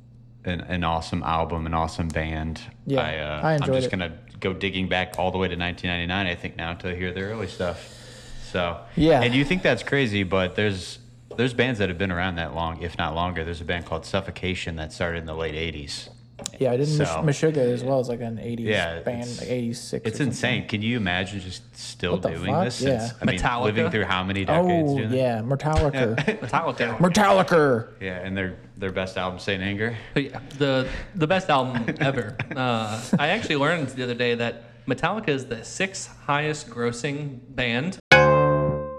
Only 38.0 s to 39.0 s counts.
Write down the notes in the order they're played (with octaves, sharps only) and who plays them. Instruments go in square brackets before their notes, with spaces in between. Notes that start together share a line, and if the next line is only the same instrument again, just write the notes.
[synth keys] D2 [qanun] C5 [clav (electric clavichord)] F#5 G#5